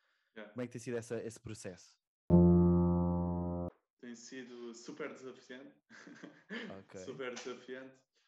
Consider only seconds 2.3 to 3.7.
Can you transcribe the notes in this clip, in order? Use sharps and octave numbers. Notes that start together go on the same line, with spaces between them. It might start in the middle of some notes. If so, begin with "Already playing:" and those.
Already playing: F2 F3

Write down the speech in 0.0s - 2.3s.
Yeah. Como é que tem sido essa, esse processo?